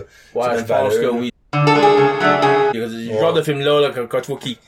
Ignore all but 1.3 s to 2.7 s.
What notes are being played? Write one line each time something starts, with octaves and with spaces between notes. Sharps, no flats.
D3
A4
G#3 D4
G#4
C#3
F#3 A3 D4
C#3 G#4